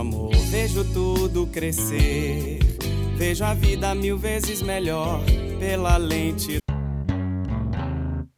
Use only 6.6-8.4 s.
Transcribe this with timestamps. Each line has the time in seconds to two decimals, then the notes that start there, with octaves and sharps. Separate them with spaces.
6.68 C#2
7.09 F#2 C#4
7.48 C2 A2
7.77 D#2 C3